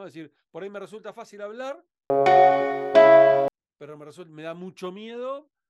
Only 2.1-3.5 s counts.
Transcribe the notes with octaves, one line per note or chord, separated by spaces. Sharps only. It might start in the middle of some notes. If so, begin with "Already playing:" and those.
Already playing: C#3
F#4
C#3 E4